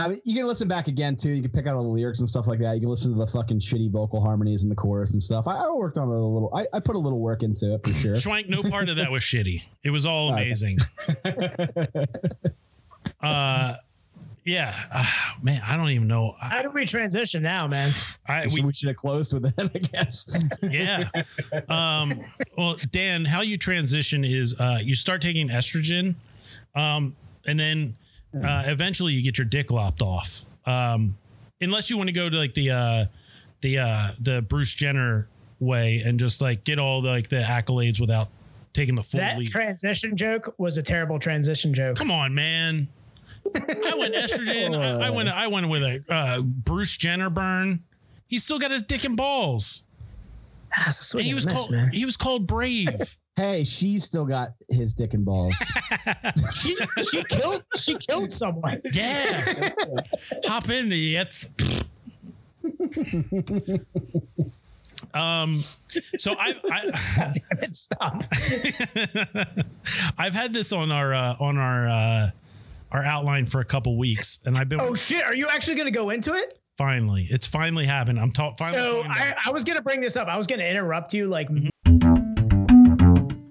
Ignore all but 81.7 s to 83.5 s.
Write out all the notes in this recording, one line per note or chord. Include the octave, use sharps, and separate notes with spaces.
E2
E2
A3
A2
G2
B3
E2
F2
C#3
D4